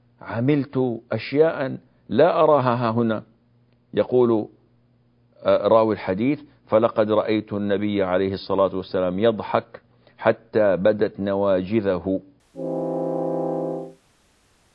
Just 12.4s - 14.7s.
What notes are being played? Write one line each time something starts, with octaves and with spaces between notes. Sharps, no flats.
E3 C4 D#4 F4 G4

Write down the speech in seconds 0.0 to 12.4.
عملت أشياء لا أراها هنا. يقول آه، راوي الحديث فلقد رأيت النبي عليه الصلاة والسلام يضحك حتى بدت نواجذه.